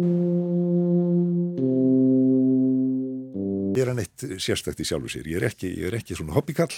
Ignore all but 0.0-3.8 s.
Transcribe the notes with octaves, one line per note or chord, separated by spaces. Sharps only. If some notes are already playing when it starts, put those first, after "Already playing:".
Already playing: F3
C3
G2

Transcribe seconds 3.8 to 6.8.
gera neitt sérstækt í sjálfu sér. Ég er ekki, ég er ekki svona hobbykall.